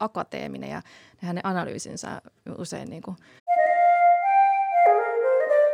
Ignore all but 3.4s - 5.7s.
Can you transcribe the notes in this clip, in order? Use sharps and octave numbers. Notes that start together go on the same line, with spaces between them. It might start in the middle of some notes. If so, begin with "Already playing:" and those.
F5
D#5
F5
G5
F5
G#4
A#4
C5
D#5
D5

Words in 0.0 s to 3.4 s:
akateeminen ja hänen analyysinsä usein niin kuin,